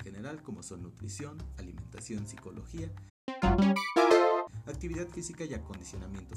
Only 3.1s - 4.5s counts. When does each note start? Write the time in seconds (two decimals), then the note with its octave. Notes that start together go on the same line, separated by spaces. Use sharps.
3.28 C4
3.42 G#1 F#2 F#3 F4
3.58 G3 C#4
3.76 B5 D6 C#7
3.96 E4 F4 A#4 E5 G#5 D6
4.10 F4 A4 C5 D#5 E5 C6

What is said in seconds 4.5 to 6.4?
actividad física y acondicionamiento